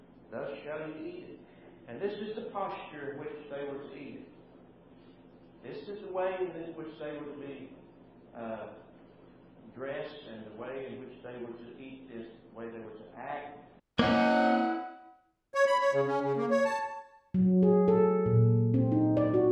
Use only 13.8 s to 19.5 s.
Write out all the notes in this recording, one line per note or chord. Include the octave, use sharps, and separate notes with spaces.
A#3 C4 C#4 E4 D#5 F#5
C#5
B5
C#5
C#3
C#4
C#3
A#3
C#5
A5
F#3
G#4
A4
A#2
C4
D#4
D5
F#4